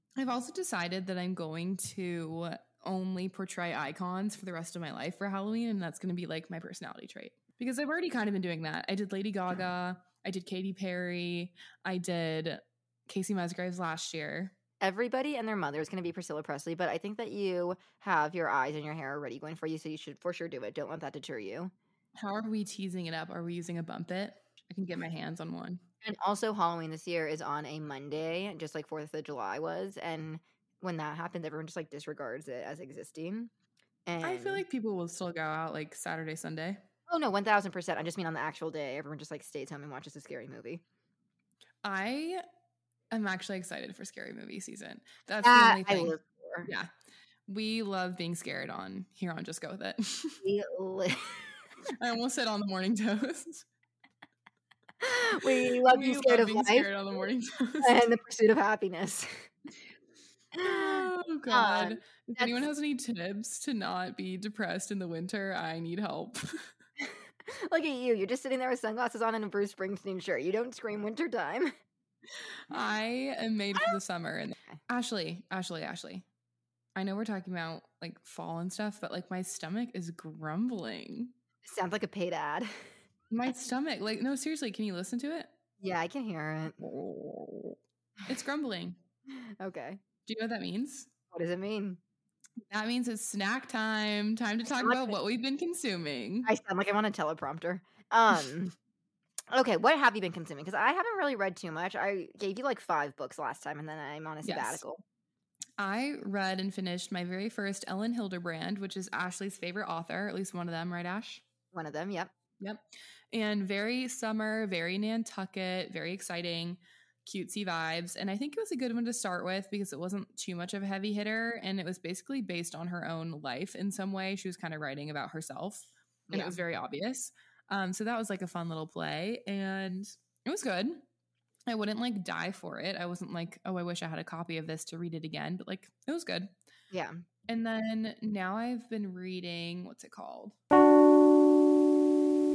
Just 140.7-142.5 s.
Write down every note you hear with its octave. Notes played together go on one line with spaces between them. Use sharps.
D4 F#4